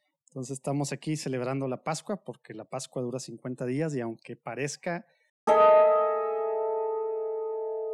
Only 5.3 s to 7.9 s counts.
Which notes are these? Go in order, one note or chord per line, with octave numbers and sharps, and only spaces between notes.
G#4 A4 D#5 E5